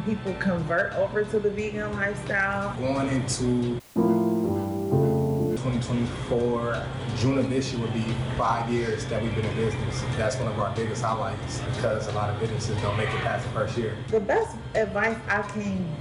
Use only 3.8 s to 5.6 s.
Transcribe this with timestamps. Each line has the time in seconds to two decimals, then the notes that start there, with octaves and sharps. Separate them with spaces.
3.96 A2 F3 A#3 E4
4.44 G2 E3 G3
4.91 F2 C#3 F3 A3
5.38 A2 F3 A3 D4 F4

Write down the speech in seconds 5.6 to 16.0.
2024, June of this year would be five years that we've been in business. That's one of our biggest highlights because a lot of businesses don't make it past the first year. The best advice I can